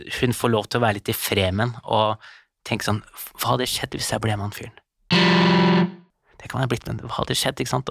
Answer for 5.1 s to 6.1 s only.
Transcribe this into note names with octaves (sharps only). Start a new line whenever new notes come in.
F3 G3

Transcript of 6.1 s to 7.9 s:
Det kan være blitt, men hva hadde skjedd, ikke sant?